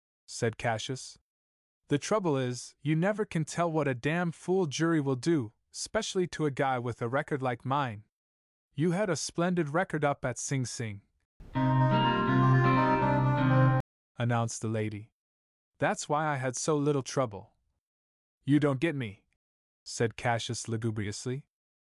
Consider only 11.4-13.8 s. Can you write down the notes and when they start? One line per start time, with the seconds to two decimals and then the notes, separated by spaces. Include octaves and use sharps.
11.55 C3 D#4
11.80 D#4
11.91 G3 A#3
12.04 F4
12.27 C3 F4
12.42 G4
12.52 F4
12.64 G3 C4
12.76 D#4
13.01 C2 D4
13.25 D4
13.37 C3 D#3
13.49 C4